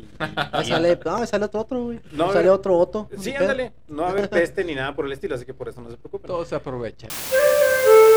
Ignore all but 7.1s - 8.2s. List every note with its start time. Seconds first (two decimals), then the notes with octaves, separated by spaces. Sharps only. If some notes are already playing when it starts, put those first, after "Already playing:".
7.31 C5
7.39 D5
7.62 C5
7.85 A4